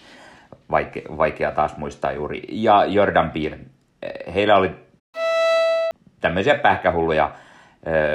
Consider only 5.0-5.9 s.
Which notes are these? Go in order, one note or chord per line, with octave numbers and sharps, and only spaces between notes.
E5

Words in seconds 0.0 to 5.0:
vaikea, vaikea taas muistaa juuri, ja Jordan Peele. Heillä oli